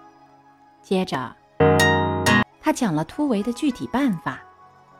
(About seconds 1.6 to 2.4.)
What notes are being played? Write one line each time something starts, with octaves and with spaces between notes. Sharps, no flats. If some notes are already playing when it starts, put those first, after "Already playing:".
Already playing: F#2 D#3 G#3
A#5
B2 G#3 A#5